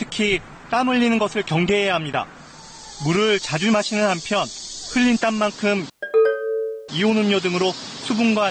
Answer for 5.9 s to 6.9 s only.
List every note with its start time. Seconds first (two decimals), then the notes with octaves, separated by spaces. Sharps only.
6.02 D5
6.14 A4
6.25 C#5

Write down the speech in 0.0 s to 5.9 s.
특히 땀 흘리는 것을 경계해야 합니다. 물을 자주 마시는 한편 흘린 땀만큼